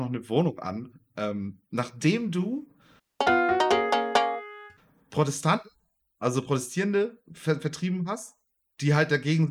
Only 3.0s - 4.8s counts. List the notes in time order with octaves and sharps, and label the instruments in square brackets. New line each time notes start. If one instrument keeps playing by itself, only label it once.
[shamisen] C#4
[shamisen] B3 [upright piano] F4
[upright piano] F#4
[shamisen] D#4
[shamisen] A#3 C#4 [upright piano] G#4
[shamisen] A#3 C#4
A#3 C#4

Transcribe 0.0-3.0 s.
noch eine Wohnung an, ähm, nachdem du